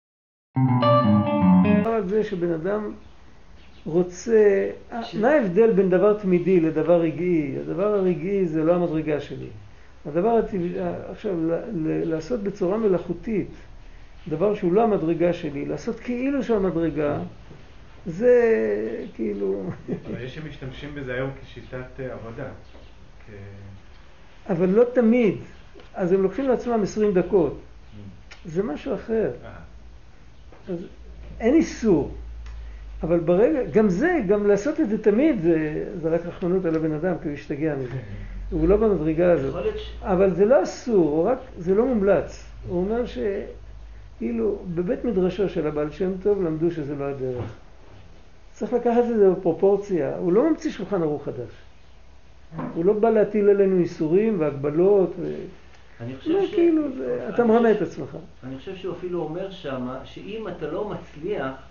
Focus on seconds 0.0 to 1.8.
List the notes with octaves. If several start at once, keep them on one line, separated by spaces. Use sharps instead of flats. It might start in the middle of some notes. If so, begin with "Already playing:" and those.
C3
B2
D5
G#2
D4
F#2
G#3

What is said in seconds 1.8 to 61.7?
על זה שבן אדם רוצה... ש... מה ההבדל בין דבר תמידי לדבר רגעי? הדבר הרגעי זה לא המדרגה שלי. הדבר הטבעי, עכשיו, לעשות בצורה מלאכותית דבר שהוא לא המדרגה שלי, לעשות כאילו שהוא המדרגה, זה כאילו... אבל יש שמשתמשים בזה היום כשיטת אה, עבודה. כ... אבל לא תמיד. אז הם לוקחים לעצמם 20 דקות. זה משהו אחר. אז אין איסור. אבל ברגע, גם זה, גם לעשות את זה תמיד, זה, זה רק רחמנות על הבן אדם, כי הוא ישתגע מזה. הוא לא במדרגה הזאת. אבל זה לא אסור, רק, זה לא מומלץ. הוא אומר שכאילו, בבית מדרשו של הבעל שם טוב למדו שזה לא הדרך. צריך לקחת את זה בפרופורציה. הוא לא ממציא שולחן ערוך חדש. הוא לא בא להטיל עלינו איסורים והגבלות. ו... אני חושב לא, ש... כאילו, זה, אתה מרמה את עצמך. אני חושב שהוא אפילו אומר שמה, שאם אתה לא מצליח,